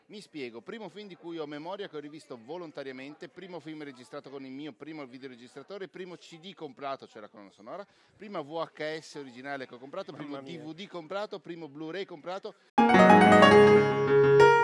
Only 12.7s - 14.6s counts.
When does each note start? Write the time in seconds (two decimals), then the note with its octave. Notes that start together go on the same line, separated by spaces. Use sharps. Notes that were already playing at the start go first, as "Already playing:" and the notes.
12.78 A#3 G#5
12.89 F#5
12.94 F#3 D#5
13.10 G#2 G#5
13.21 F#5
13.26 G#2
13.32 D#5
13.42 C#3 C#5
13.51 G#4
13.59 C#3
13.67 G#4
13.76 C#3
13.91 C#3
14.07 C#3
14.23 C#3
14.40 A#4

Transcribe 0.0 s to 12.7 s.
Mi spiego, primo film di cui ho memoria che ho rivisto volontariamente, primo film registrato con il mio primo videoregistratore, primo CD comprato, cioè la colonna sonora, prima VHS originale che ho comprato, primo Mamma mia. DVD comprato, primo Blu-ray comprato,